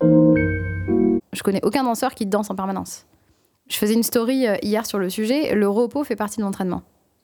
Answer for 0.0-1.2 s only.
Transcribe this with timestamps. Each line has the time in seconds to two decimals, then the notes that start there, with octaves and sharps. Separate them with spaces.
0.01 E3 A#3 D#4 A#4 C5
0.34 A#1 F#2 G6 C#7
0.88 G3 A#3 E4 F#4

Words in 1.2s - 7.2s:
Je connais aucun danseur qui danse en permanence. Je faisais une story euh, hier sur le sujet. Le repos fait partie de l'entraînement.